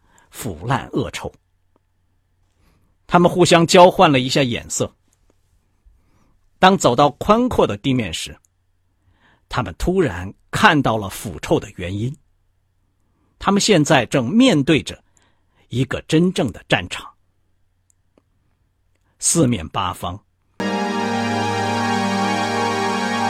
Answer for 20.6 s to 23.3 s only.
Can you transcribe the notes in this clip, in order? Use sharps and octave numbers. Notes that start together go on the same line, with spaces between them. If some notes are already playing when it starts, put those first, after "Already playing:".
Already playing: G#2 G3 A#3 G#5 A#5
G5
G#5
C#6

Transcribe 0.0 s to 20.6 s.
腐烂恶臭。他们互相交换了一下眼色。当走到宽阔的地面时，他们突然看到了腐臭的原因。他们现在正面对着一个真正的战场。四面八方，